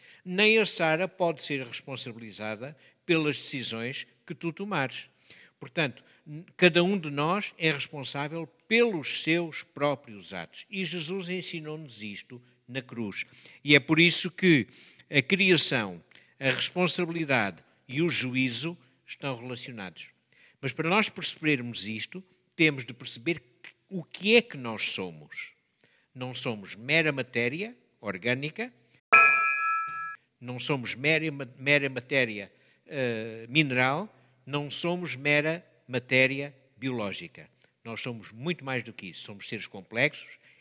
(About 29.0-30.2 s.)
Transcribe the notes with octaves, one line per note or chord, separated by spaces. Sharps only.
E6 G#6 D7 D#7